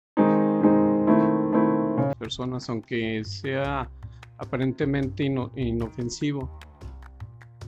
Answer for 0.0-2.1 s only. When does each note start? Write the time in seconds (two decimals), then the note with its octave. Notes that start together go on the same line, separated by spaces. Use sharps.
0.17 D#3 G#3 C4 D#4
0.61 D#3 G#3 C4 D#4
1.07 D#3 A3 C4 E4
1.52 D#3 A3 C4 E4
1.98 C#3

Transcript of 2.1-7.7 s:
personas, aunque sea aparentemente inofensivo.